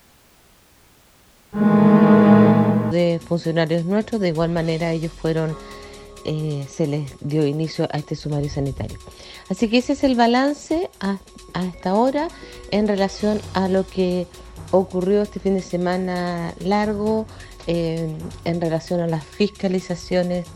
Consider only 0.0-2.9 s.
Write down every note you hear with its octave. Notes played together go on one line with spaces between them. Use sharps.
A#2 D#3 E3 G#3 A3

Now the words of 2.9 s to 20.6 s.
de funcionarios nuestros. De igual manera ellos fueron eh, se les dio inicio a este sumario sanitario. Así que ese es el balance hasta ahora en relación a lo que ocurrió este fin de semana largo eh, en relación a las fiscalizaciones